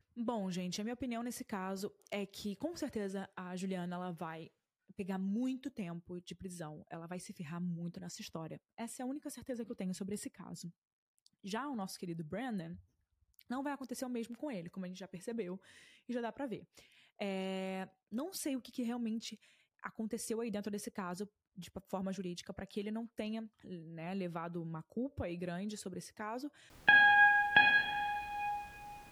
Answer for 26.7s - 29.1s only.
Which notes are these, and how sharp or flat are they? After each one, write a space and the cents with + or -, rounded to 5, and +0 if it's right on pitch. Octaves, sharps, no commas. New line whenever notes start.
G#5 -20
G#5 -10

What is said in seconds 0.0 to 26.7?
Bom, gente, a minha opinião nesse caso é que com certeza a Juliana ela vai pegar muito tempo de prisão. Ela vai se ferrar muito nessa história. Essa é a única certeza que eu tenho sobre esse caso. Já o nosso querido Brandon, não vai acontecer o mesmo com ele, como a gente já percebeu e já dá para ver. É, não sei o que, que, realmente aconteceu aí dentro desse caso de forma jurídica para que ele não tenha né, levado uma culpa aí grande sobre esse caso.